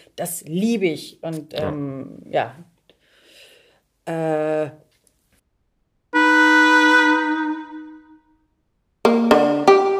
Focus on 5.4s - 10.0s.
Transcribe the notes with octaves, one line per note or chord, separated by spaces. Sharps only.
D#4 B4
A#3
D3
G4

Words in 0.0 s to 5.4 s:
Das liebe ich und ähm, ja. Äh,